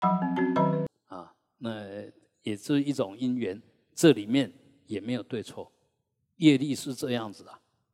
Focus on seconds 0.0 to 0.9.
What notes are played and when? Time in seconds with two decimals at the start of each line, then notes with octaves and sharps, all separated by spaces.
0.02 F3 F#3 D#5 F#5 B5
0.22 C4
0.36 C4 C#4 F#4 A5
0.56 D#3 F#3 B4 D#5 A#5 B5
0.73 B4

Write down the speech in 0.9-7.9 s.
啊，那也是一种因缘，这里面也没有对错，业力是这样子啊，